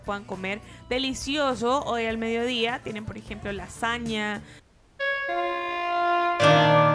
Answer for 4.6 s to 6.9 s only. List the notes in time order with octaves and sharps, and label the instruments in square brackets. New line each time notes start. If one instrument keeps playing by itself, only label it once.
[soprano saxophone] C#5
F4
[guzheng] A#2 D#3 D4 [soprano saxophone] D5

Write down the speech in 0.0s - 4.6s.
puedan comer delicioso hoy al mediodía. Tienen, por ejemplo, lasaña,